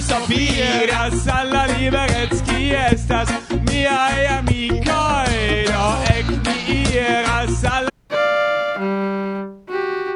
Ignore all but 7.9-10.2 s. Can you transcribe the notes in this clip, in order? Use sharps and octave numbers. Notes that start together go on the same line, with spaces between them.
D5 F5
G3
F#4 G4